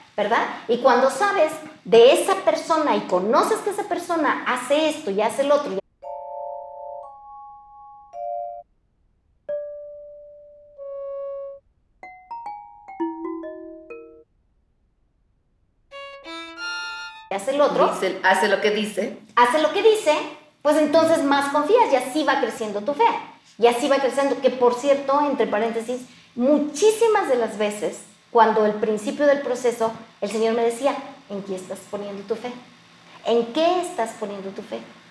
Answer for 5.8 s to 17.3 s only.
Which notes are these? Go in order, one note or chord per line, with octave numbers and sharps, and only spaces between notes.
C#5 D5 F5 A5 A#5
G#5 C#6
D5 F5
D5
C#5
F#5
A#5
G#5
G5
E4
F#4
D#5
A#4
C#5
E4 E6
A5 D#6 F6